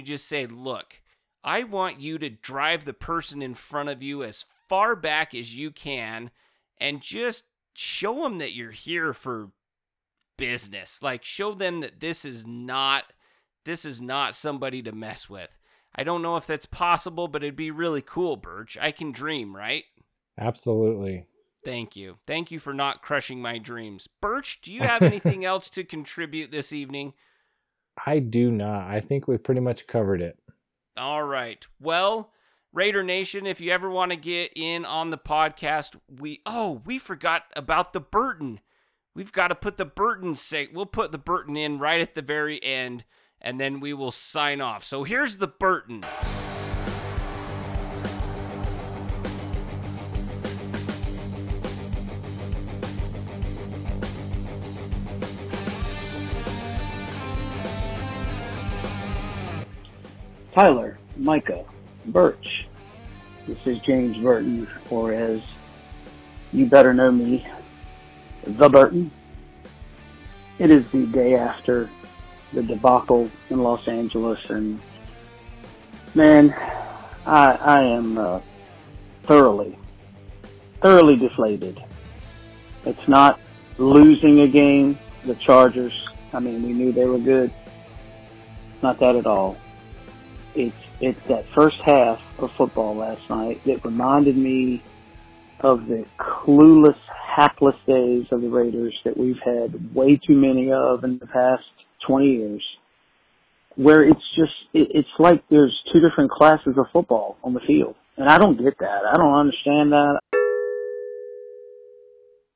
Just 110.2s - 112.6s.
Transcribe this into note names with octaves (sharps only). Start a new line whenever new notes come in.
G#4 B4 A6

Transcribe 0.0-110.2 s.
just say, "Look, I want you to drive the person in front of you as far back as you can, and just show them that you're here for business. Like show them that this is not this is not somebody to mess with." I don't know if that's possible, but it'd be really cool, Birch. I can dream, right? Absolutely. Thank you. Thank you for not crushing my dreams. Birch, do you have anything else to contribute this evening? I do not. I think we pretty much covered it. All right. Well, Raider Nation, if you ever want to get in on the podcast, we oh, we forgot about the Burton. We've got to put the Burton say we'll put the Burton in right at the very end and then we will sign off. So here's the Burton. Tyler, Micah, Birch. This is James Burton, or as you better know me, the Burton. It is the day after the debacle in Los Angeles, and man, I I am uh, thoroughly, thoroughly deflated. It's not losing a game. The Chargers. I mean, we knew they were good. Not that at all. It's it's that first half of football last night that reminded me of the clueless, hapless days of the Raiders that we've had way too many of in the past 20 years where it's just, it, it's like there's two different classes of football on the field. And I don't get that. I don't understand that.